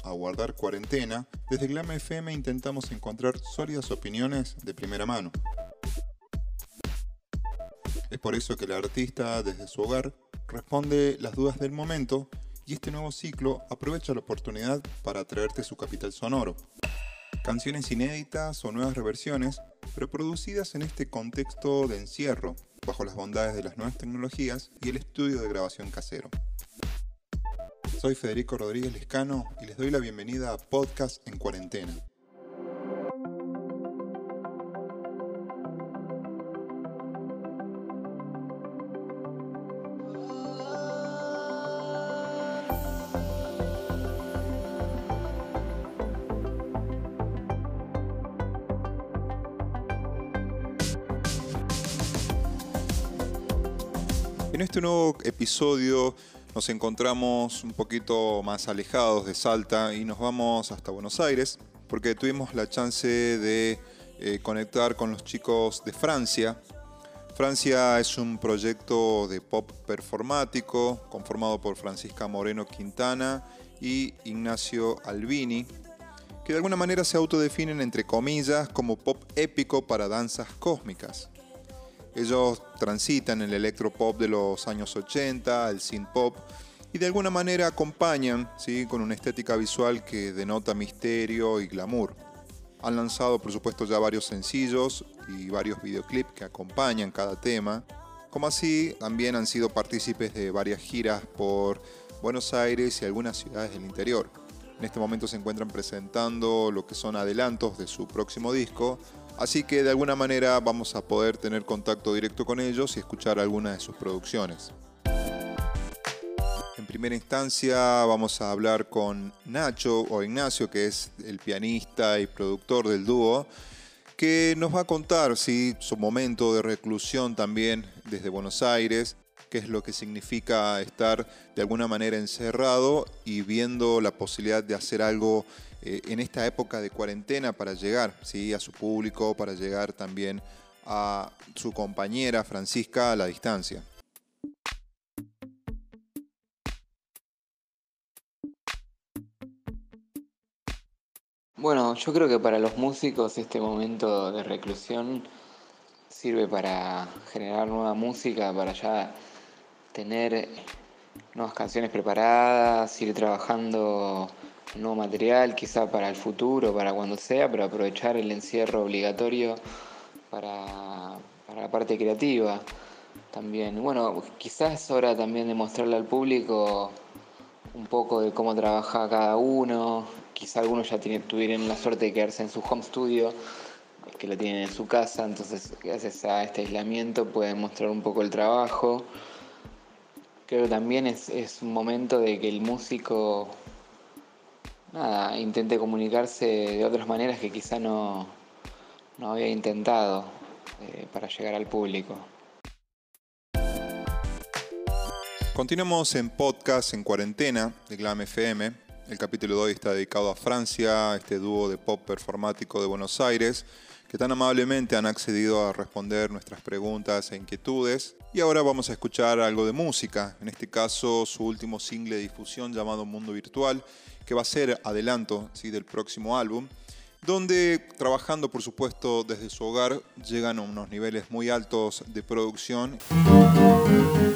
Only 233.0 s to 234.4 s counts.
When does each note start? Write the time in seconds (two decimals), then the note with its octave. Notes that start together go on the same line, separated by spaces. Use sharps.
233.11 E3
233.25 G3 A#3 D4
233.41 E3
233.55 G3 A#3 D4
233.69 D#3
233.85 G#3 C4
233.99 D#3
234.15 G#3 C4